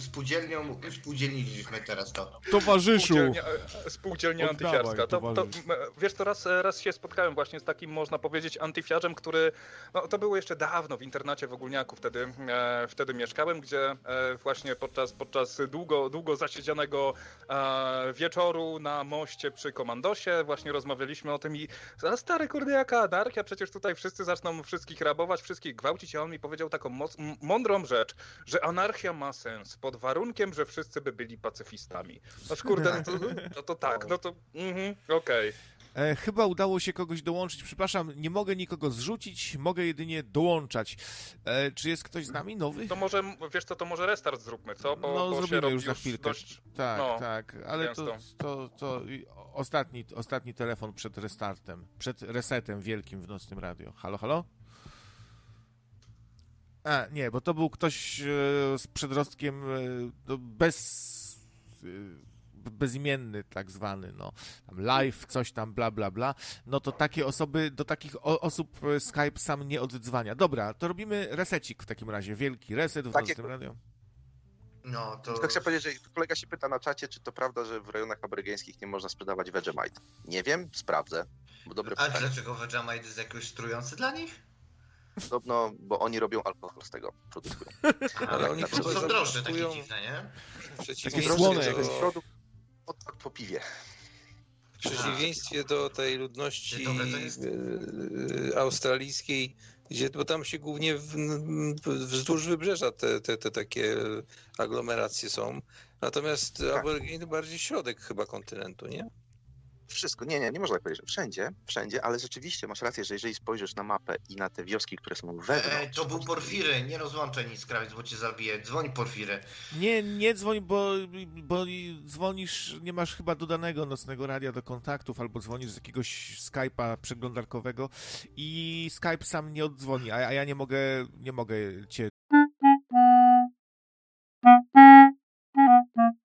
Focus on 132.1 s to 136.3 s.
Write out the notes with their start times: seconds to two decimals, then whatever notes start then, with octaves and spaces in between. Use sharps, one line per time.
132.33 D4
132.64 C#4
132.94 B3
134.46 B3
134.76 C#4
135.57 C#4
135.67 B3
135.98 A#3